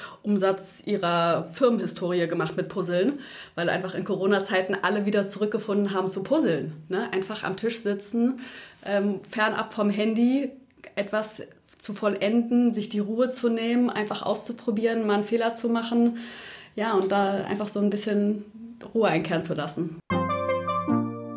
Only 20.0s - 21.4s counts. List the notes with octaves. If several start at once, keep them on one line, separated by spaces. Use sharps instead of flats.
G2 F3 C4 C5 C6
D5 D6
C5 C6
D5 D6
A#2 A#3 D4